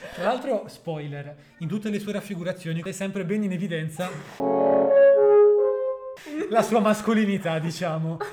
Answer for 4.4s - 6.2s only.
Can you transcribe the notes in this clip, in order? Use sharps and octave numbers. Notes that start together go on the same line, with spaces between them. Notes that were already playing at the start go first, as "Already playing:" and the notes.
Already playing: C#3 F#3 A3 C#4
D5
C#5
G#4
C5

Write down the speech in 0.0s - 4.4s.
Tra l'altro, spoiler, in tutte le sue raffigurazioni è sempre ben in evidenza